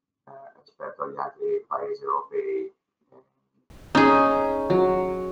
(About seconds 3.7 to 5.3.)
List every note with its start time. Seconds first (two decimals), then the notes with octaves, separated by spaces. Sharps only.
3.95 C#4 D#4 G#4
4.70 F#3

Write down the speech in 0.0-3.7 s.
eh, rispetto agli altri paesi europei, eh,